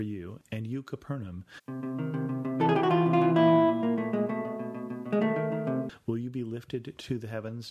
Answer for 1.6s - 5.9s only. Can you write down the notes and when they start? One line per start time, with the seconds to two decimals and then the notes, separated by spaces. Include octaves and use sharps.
1.68 C3
1.83 C3
1.99 D#3
2.14 C3
2.29 C3
2.45 C3
2.60 E3 A4
2.69 G#4
2.75 E3 G4
2.83 F#4
2.90 E3 F4
3.06 C3
3.13 F4
3.21 E3
3.36 A#2 E4
3.52 A#2
3.68 A#2
3.83 A#2 A#3
3.98 A#2 A3
4.13 A#2 G#3
4.29 B2 A3
4.45 B2
4.59 B2
4.75 B2
4.90 B2
5.06 B2
5.13 G#3
5.21 D#3 A3
5.36 D#3
5.52 D#3
5.67 C3